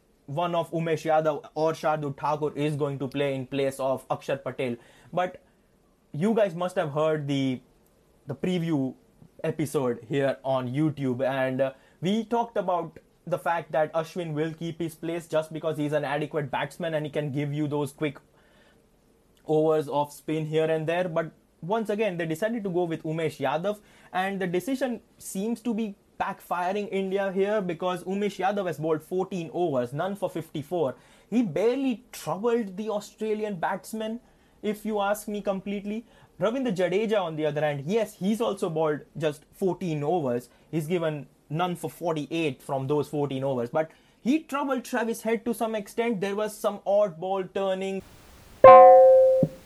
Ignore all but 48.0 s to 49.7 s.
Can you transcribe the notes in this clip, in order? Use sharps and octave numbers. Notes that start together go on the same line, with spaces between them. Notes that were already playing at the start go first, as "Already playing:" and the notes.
C5 F#5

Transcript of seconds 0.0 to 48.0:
one of Umesh Yadav or Shardul Thakur is going to play in place of Akshar Patel. But you guys must have heard the the preview episode here on YouTube, and uh, we talked about the fact that Ashwin will keep his place just because he's an adequate batsman and he can give you those quick overs of spin here and there. But once again, they decided to go with Umesh Yadav, and the decision seems to be backfiring India here because Umesh Yadav has bowled 14 overs, none for 54. He barely troubled the Australian batsmen, if you ask me completely. Ravindra Jadeja, on the other hand, yes, he's also bowled just 14 overs. He's given none for 48 from those 14 overs, but he troubled Travis Head to some extent. There was some odd ball turning.